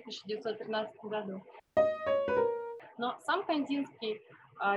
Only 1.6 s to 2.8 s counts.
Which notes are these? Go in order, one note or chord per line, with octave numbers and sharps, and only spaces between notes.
D#5
C#5
B4
A#4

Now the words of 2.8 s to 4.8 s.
Но сам Кандинский а,